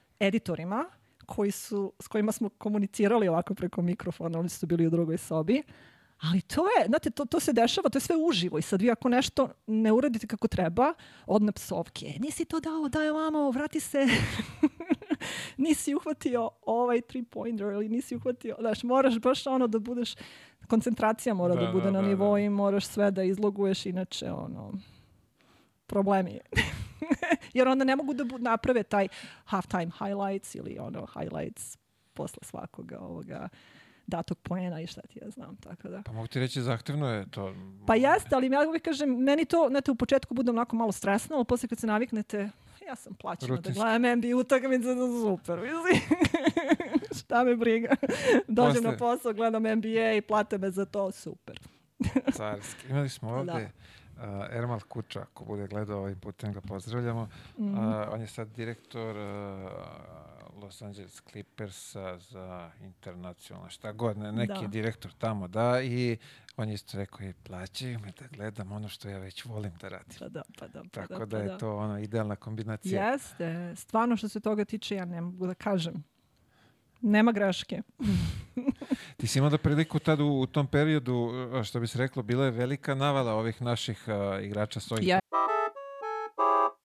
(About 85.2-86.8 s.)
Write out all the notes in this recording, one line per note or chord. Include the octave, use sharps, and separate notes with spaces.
E4 G4 C5 D#5 E5
G#4 A4 E5 A5
C#5
A4 G#5
E4 G4 G#4 C5 C#5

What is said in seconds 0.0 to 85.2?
editorima, koji su, s kojima smo komunicirali ovako preko mikrofona, oni su bili u drugoj sobi, Ali to je, znate, to, to se dešava, to je sve uživo i sad vi ako nešto ne uradite kako treba, odne psovke, nisi to dao, daj ovamo, vrati se, nisi uhvatio ovaj three pointer ili nisi uhvatio, znaš, moraš baš ono da budeš, koncentracija mora da, da bude da, na da, nivou da. i moraš sve da izloguješ, inače ono, problemi je. Jer onda ne mogu da naprave taj halftime highlights ili ono highlights posle svakoga ovoga datog poena i šta ti ja znam, tako da. Pa mogu ti reći zahtevno je to. Pa jeste, ali ja uvijek kažem, meni to, znate, u početku bude onako malo stresno, ali posle kad se naviknete, ja sam plaćena da gledam NBA utakmice, da super, mislim. šta me briga. Dođem posle... na posao, gledam NBA i plate me za to, super. Carski. Imali smo ovde da Uh, Ermal Kuča, ako bude gledao ovim putem ga pozdravljamo. Mm. Uh, on je sad direktor uh, Los Angeles Clippersa za internacionalno, šta god, ne, neki da. direktor tamo, da, i on je isto rekao, i plaćaju me da gledam ono što ja već volim da radim. Pa da, pa da. Pa Tako da, da, pa je da. to ono idealna kombinacija. Jeste, stvarno što se toga tiče, ja ne mogu da kažem. Nema greške. Ti si imala priliku tad u, u tom periodu, što bi se reklo, bila je velika navala ovih naših uh, igrača s ovih Jeste,